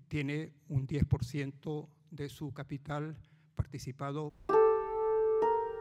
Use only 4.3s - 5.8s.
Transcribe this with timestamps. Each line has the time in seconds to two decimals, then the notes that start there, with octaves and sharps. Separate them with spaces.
4.49 G4 A4
5.42 A#4